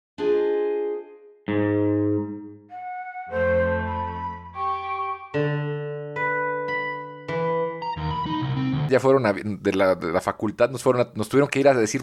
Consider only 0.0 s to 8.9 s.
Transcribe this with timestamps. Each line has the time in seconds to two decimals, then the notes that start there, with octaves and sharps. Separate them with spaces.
0.18 D4 F4 G#4 C5 D#5 G#5
1.48 G#2
2.70 F#5
3.30 F2 A3 C5
3.86 B5
4.55 G4 C#6
5.34 D3
6.16 B4
6.68 B5
7.28 E3
7.82 A#5
7.97 D#2
8.11 B5
8.26 D#4
8.42 C2
8.56 C4
8.73 D2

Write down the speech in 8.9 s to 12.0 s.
ya fueron de, la, de, la, facultad, nos fueron nos tuvieron que ir a decir,